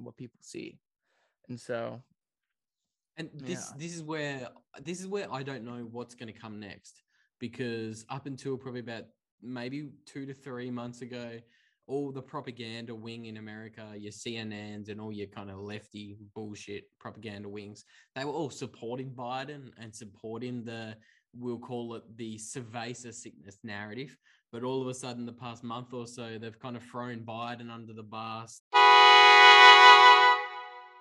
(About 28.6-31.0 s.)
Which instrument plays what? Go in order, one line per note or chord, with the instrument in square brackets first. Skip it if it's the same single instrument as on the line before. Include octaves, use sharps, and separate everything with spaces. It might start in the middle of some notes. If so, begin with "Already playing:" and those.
[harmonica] F#4 G#4 B4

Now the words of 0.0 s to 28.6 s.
what people see and so and this yeah. this is where this is where i don't know what's going to come next because up until probably about maybe two to three months ago all the propaganda wing in America, your CNNs and all your kind of lefty bullshit propaganda wings, they were all supporting Biden and supporting the we'll call it the cerveza sickness narrative. But all of a sudden, the past month or so, they've kind of thrown Biden under the bus.